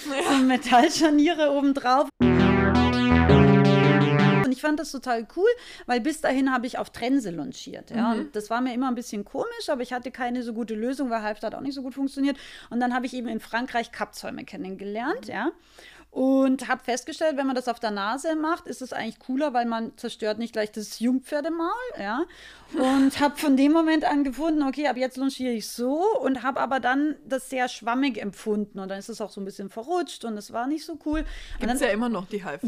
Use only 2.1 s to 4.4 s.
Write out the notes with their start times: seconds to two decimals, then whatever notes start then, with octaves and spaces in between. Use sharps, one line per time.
2.20 E2 B2
2.39 G3
2.57 E2
2.75 B3
2.93 B3
3.11 E2
3.29 C#3 G3
3.47 G3
3.64 G3
3.83 D3
4.00 D3
4.19 G3